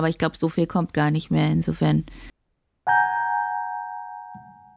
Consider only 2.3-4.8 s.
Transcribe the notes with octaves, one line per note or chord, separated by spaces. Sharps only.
F#5 G#5 A#5 G6